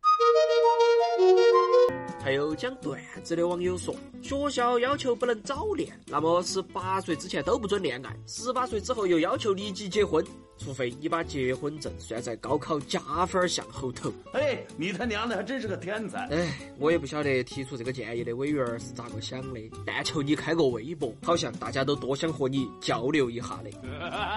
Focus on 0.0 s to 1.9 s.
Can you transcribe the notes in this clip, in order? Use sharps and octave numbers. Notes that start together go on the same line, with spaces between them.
D#6
A#4
D#5
A#4
A#5
A#4
F5
F#4
A#4
C6
B4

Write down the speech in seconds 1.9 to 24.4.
还有讲段子的网友说，学校要求不能早恋，那么十八岁之前都不准恋爱，十八岁之后又要求立即结婚，除非你把结婚证算在高考加分项后头。哎，你他娘的还真是个天才！哎，我也不晓得提出这个建议的委员是咋个想的，但求你开个微博，好像大家都多想和你交流一下的。